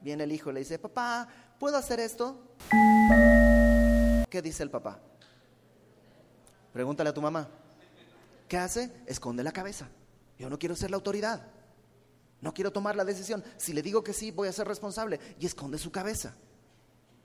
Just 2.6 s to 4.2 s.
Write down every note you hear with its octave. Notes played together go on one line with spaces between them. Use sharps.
A3 G#5 B6
G#1 A#3 D5 E5 A#6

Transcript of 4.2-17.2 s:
¿Qué dice el papá? Pregúntale a tu mamá. ¿Qué hace? Esconde la cabeza. Yo no quiero ser la autoridad. No quiero tomar la decisión. Si le digo que sí, voy a ser responsable. Y esconde su cabeza.